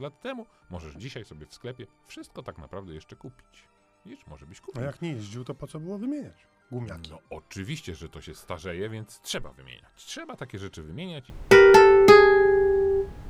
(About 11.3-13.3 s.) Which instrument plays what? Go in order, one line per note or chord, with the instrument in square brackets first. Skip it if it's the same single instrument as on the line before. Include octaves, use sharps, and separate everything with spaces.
[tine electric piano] G4 [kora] A#4 B4
[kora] A4
G#4